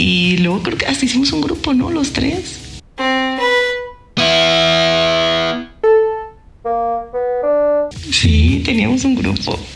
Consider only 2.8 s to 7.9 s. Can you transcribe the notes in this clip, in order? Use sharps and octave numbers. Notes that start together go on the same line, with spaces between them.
C4
B4
B3 E4
A4
A#3
B3
D4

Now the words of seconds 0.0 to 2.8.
Y luego creo que hasta hicimos un grupo, ¿no? Los tres.